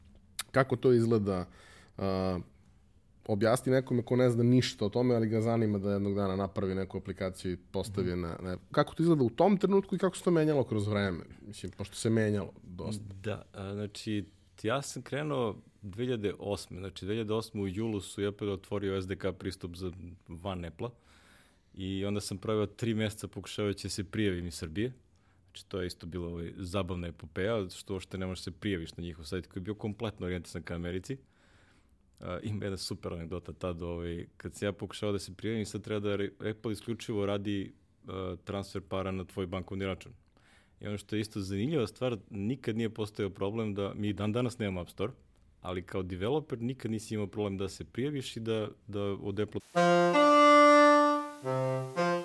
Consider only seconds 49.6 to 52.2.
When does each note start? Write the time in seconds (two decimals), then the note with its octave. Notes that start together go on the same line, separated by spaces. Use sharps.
49.76 F3
50.14 D4
51.44 C3
51.97 F3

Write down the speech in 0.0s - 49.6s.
Kako to izgleda? A, objasni nekome ko ne zna ništa o tome, ali ga zanima da jednog dana napravi neku aplikaciju i postavi na, na... Kako to izgleda u tom trenutku i kako se to menjalo kroz vreme? Mislim, pošto se menjalo dosta. Da, a, znači, ja sam krenuo 2008. Znači, 2008. u julu su Apple otvorio SDK pristup za van Apple-a i onda sam pravio tri meseca pokušavajući da se prijavim iz Srbije. Znači, to je isto bilo ovaj, zabavna epopeja, što uopšte ne možeš da se prijaviš na njihov sajt koji je bio kompletno orijentisan ka Americi. Uh, ima jedna super anegdota tada, ovaj, kad se ja pokušao da se prijavim, sad treba da Apple isključivo radi uh, transfer para na tvoj bankovni račun. I ono što je isto zanimljiva stvar, nikad nije postojao problem da mi dan danas nemamo App Store, ali kao developer nikad nisi imao problem da se prijaviš i da, da od Apple